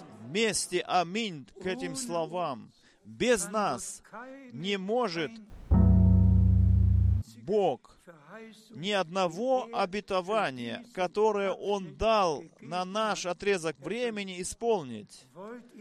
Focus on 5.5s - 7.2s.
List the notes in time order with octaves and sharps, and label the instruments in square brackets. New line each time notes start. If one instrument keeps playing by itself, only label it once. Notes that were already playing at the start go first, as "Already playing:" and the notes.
[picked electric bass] C#2 G2 F#3 A3